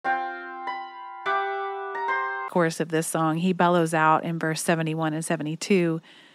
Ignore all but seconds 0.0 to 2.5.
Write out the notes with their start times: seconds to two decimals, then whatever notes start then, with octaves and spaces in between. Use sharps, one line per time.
0.04 C4 F4 F5 G5
0.67 B5
1.26 G4 E5 F#5 D6
1.95 A#5
2.08 C5 C6